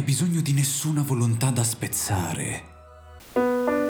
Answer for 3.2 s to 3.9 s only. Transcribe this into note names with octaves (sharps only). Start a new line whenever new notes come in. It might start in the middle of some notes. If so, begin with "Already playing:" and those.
B3
D4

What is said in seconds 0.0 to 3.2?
bisogno di nessuna volontà da spezzare.